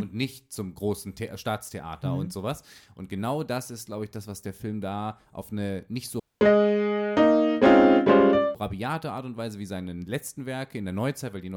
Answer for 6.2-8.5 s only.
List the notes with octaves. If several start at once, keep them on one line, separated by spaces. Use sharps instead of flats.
G#3 D#5
A#3 D#4
G#3 C4 C#4 D#4 F4
G3 G#3 C#4 F4 C5
D5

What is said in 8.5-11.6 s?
rabiate Art und Weise wie seine letzten Werke in der Neuzeit, weil die Mhm.